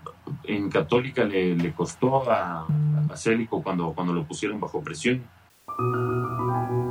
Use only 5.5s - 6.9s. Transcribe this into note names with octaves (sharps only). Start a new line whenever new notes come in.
D6
B2 D#6
B2 F6
B2 D#6
B2 D6
B2 B5
G5
B2 G#5
B2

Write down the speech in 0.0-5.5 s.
en Católica le, costó a, a Célico cuando, cuando lo pusieron bajo presión,